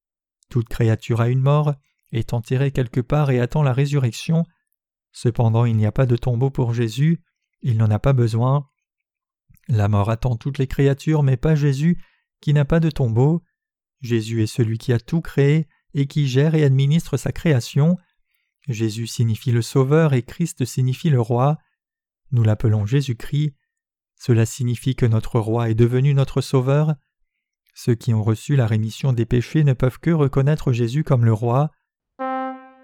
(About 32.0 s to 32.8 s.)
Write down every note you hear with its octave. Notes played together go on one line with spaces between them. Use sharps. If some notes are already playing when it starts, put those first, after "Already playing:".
C4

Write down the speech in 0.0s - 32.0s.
Toute créature a une mort, est enterrée quelque part et attend la résurrection. Cependant, il n'y a pas de tombeau pour Jésus, il n'en a pas besoin. La mort attend toutes les créatures, mais pas Jésus, qui n'a pas de tombeau. Jésus est celui qui a tout créé et qui gère et administre sa création. Jésus signifie le Sauveur et Christ signifie le Roi. Nous l'appelons Jésus-Christ. Cela signifie que notre Roi est devenu notre Sauveur. Ceux qui ont reçu la rémission des péchés ne peuvent que reconnaître Jésus comme le Roi.